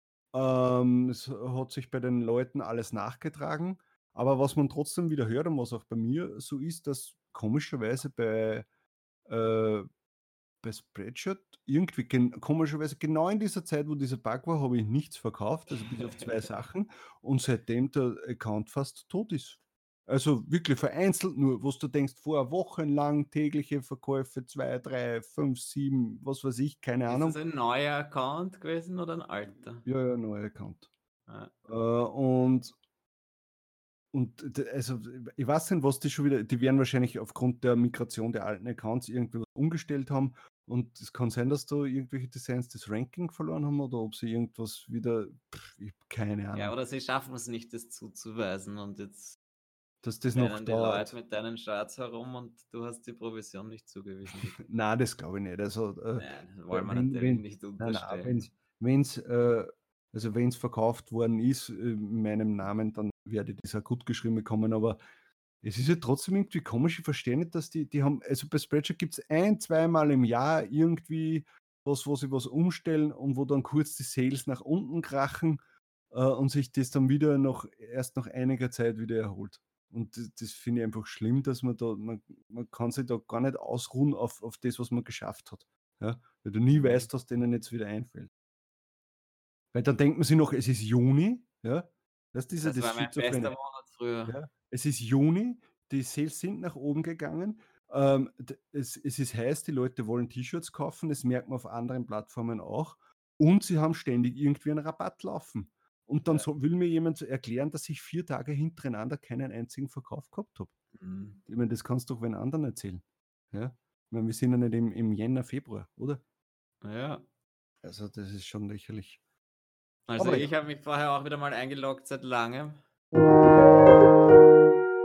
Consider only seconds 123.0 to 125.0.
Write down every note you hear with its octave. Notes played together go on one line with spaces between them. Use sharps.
D#3 F4
F#4
F4
A#4 C#5
C5
C#5
G#4 C5
G#4 C5
F#4 A#4